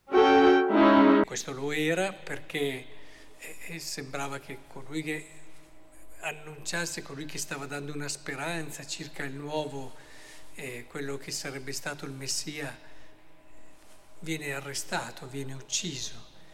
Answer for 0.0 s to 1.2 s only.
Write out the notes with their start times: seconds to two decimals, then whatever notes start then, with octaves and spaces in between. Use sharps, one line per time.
0.12 C#4 F#4 A4 G5
0.72 G#3 C#4 D#4 E4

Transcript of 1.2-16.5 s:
questo lo era perché eh, sembrava che colui che annunciasse, colui che stava dando una speranza circa il nuovo eh, quello che sarebbe stato il Messia viene arrestato, viene ucciso,